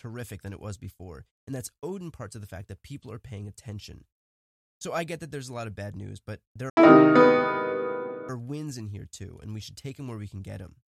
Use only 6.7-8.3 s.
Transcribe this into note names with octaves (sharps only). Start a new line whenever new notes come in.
E4
C3 D#3 D#4
B3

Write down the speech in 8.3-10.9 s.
are wins in here too, and we should take them where we can get them.